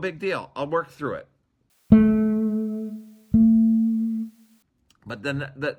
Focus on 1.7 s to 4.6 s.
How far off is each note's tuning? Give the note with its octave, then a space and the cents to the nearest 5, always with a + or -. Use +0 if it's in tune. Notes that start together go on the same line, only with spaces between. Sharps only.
A3 -25
A3 +35